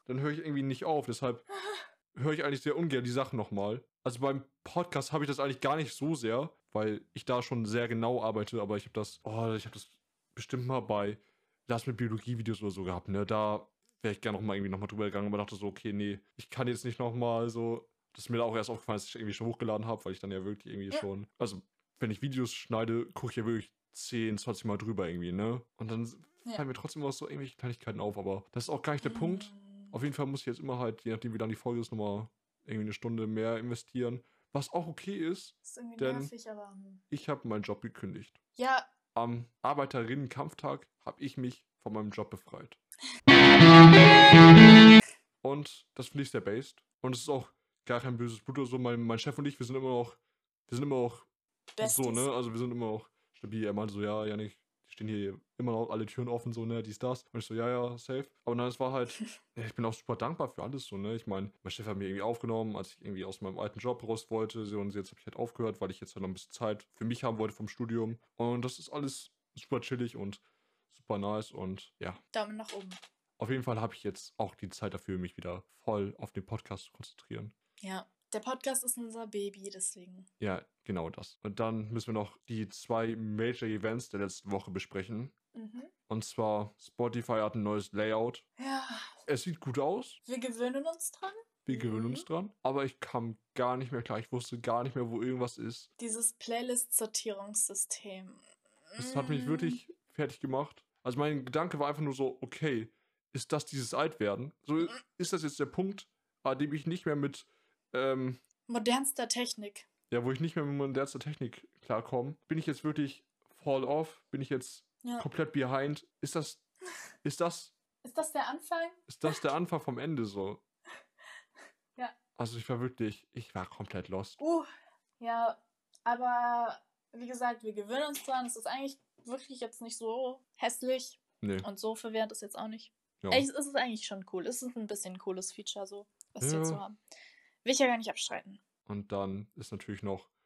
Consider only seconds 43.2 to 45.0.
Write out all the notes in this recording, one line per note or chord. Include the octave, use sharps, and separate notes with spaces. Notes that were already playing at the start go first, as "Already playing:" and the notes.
C#4 F4
E3
G4 C#5
G#4
E3
A3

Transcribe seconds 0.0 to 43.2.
Dann höre ich irgendwie nicht auf. Deshalb höre ich eigentlich sehr ungern die Sachen nochmal. Also beim Podcast habe ich das eigentlich gar nicht so sehr, weil ich da schon sehr genau arbeite, aber ich habe das, oh, ich habe das bestimmt mal bei Lass mit Biologie-Videos oder so gehabt, ne? Da wäre ich gerne nochmal irgendwie nochmal drüber gegangen, aber dachte so, okay, nee, ich kann jetzt nicht nochmal so. Das ist mir da auch erst aufgefallen, dass ich irgendwie schon hochgeladen habe, weil ich dann ja wirklich irgendwie Ja. schon. Also, wenn ich Videos schneide, gucke ich ja wirklich 10, 20 Mal drüber irgendwie, ne? Und dann Ja. fallen mir trotzdem immer so irgendwelche Kleinigkeiten auf, aber das ist auch gar nicht der Punkt. Mm. Auf jeden Fall muss ich jetzt immer halt, je nachdem wie lang die Folge ist, nochmal irgendwie eine Stunde mehr investieren. Was auch okay ist, Das ist irgendwie denn- nervig, aber. hm. ich habe meinen Job gekündigt. Ja, Am Arbeiterinnen-Kampftag habe ich mich von meinem Job befreit.